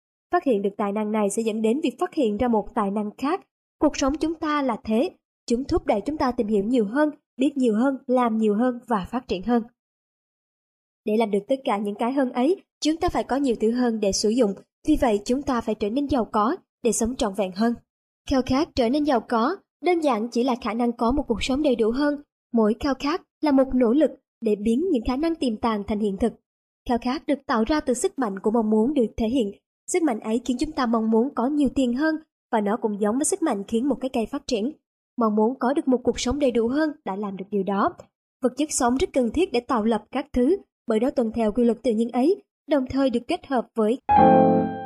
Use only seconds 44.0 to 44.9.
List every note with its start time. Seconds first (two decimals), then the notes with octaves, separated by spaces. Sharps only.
44.09 G#5
44.16 G#2 F3 A3 C4 G5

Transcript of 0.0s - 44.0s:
Phát hiện được tài năng này sẽ dẫn đến việc phát hiện ra một tài năng khác Cuộc sống chúng ta là thế, chúng thúc đẩy chúng ta tìm hiểu nhiều hơn, biết nhiều hơn, làm nhiều hơn và phát triển hơn. Để làm được tất cả những cái hơn ấy, chúng ta phải có nhiều thứ hơn để sử dụng, vì vậy chúng ta phải trở nên giàu có để sống trọn vẹn hơn. Khao khát trở nên giàu có đơn giản chỉ là khả năng có một cuộc sống đầy đủ hơn. Mỗi khao khát là một nỗ lực để biến những khả năng tiềm tàng thành hiện thực. Khao khát được tạo ra từ sức mạnh của mong muốn được thể hiện. Sức mạnh ấy khiến chúng ta mong muốn có nhiều tiền hơn và nó cũng giống với sức mạnh khiến một cái cây phát triển. Mong muốn có được một cuộc sống đầy đủ hơn đã làm được điều đó. Vật chất sống rất cần thiết để tạo lập các thứ, bởi đó tuân theo quy luật tự nhiên ấy, đồng thời được kết hợp với